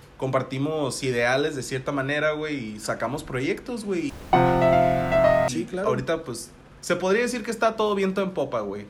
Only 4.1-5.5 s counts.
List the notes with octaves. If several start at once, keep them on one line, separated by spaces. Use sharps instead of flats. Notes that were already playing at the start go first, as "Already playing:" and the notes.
C3 F3 F#5
E5
F5
E5
D#5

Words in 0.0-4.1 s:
compartimos ideales de cierta manera, güey, y sacamos proyectos, güey.